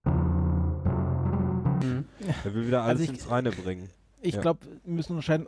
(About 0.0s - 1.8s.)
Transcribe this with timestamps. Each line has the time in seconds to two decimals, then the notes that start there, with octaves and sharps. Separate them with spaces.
0.06 E2 C#3 F3
0.85 F2 C3 F#3
1.25 F#3
1.33 G3
1.39 F#3
1.65 C#3 F3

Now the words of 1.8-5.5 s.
Hm. Er will wieder alles Also ich- ins Reine bringen. Ich Ja. glaube, wir müssen unterscheiden.